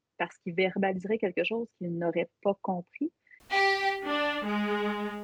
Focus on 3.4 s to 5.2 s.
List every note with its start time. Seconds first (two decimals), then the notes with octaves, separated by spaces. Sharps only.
3.54 G4
4.06 D4
4.44 G#3